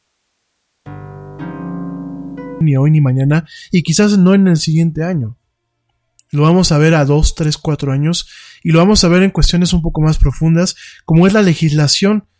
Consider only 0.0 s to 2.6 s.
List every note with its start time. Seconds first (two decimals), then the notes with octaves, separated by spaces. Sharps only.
0.86 G1
1.39 F3 G3 C4 C#4 D#4
2.37 B4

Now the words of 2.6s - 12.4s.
ni hoy ni mañana y quizás no en el siguiente año. Lo vamos a ver a dos, tres, cuatro años y lo vamos a ver en cuestiones un poco más profundas como es la legislación